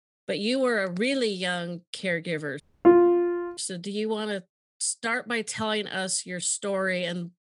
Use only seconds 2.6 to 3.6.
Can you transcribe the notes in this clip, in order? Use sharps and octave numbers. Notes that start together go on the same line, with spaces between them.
F4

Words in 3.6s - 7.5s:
So do you want to start by telling us your story and